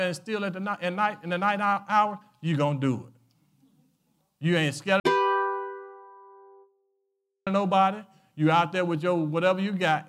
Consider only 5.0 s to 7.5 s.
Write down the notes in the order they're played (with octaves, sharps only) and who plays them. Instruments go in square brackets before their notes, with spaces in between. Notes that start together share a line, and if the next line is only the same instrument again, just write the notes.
[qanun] G4 B4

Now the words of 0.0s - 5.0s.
there and steal at, the night, at night in the night hour, you're going to do it. You ain't scared